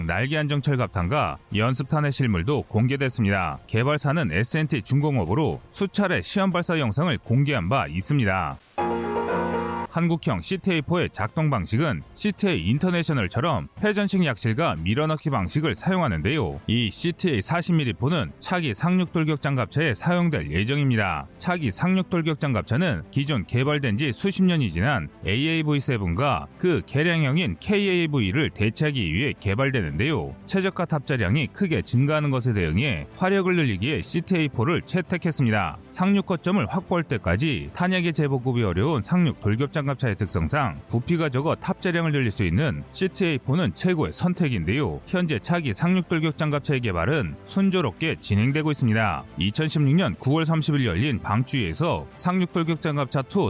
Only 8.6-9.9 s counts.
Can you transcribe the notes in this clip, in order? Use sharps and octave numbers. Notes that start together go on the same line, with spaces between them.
F2 F3 A#3 G#5
A#4
G#4
A#4
F2 F3 A#3 B4
A#4